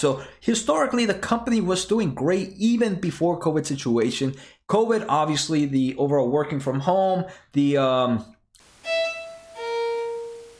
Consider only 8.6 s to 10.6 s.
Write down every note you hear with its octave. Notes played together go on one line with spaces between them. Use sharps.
E5
A#4